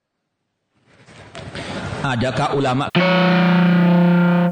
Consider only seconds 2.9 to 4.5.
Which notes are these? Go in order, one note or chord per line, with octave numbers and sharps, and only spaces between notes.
F3 C#5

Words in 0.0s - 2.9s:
Adakah ulama